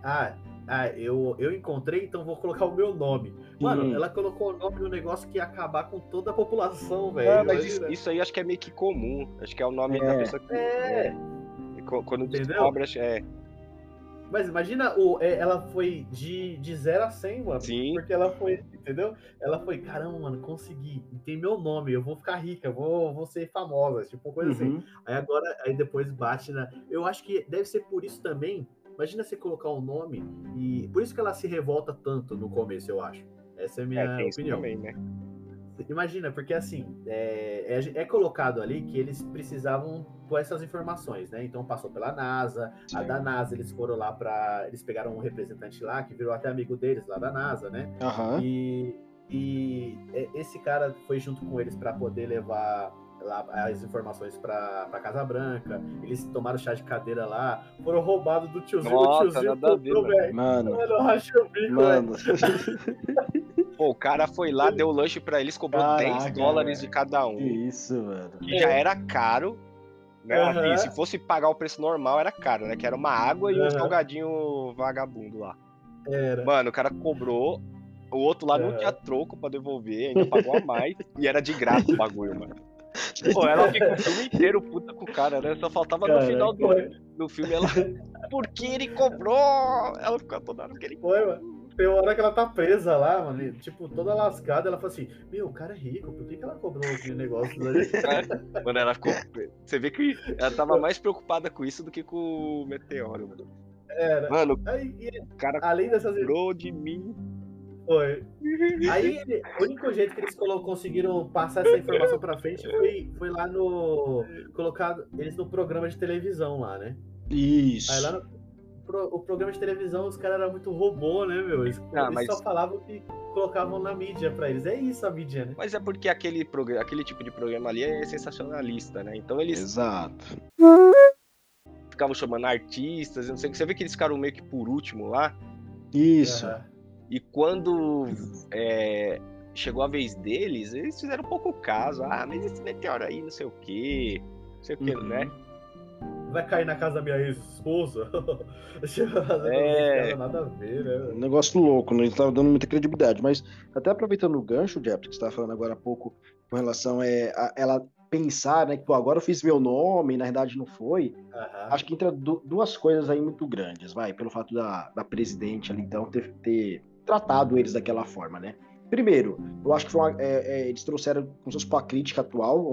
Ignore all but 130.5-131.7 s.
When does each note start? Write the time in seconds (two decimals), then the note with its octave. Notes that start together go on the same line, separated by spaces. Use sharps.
130.60 E4
130.76 F#4
130.93 C#5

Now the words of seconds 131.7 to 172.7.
ficavam chamando artistas, não sei o que. Você vê que eles ficaram meio que por último lá. Isso. Aham. E quando é, chegou a vez deles, eles fizeram pouco caso. Ah, mas esse meteoro aí, não sei o quê. Não sei o quê, Uhum. né? Vai cair na casa da minha ex-esposa? É. Nada a ver, né? Um negócio louco, né? Ele tava dando muita credibilidade. Mas até aproveitando o gancho, Jeff, que você estava falando agora há pouco com relação é, a ela pensar, né? Que pô, agora eu fiz meu nome, e na verdade não foi. Aham. Acho que entra du- duas coisas aí muito grandes, vai, pelo fato da, da presidente ali, então, ter, ter tratado eles daquela forma, né? Primeiro, eu acho que uma, é, é, eles trouxeram como se fosse pra crítica atual,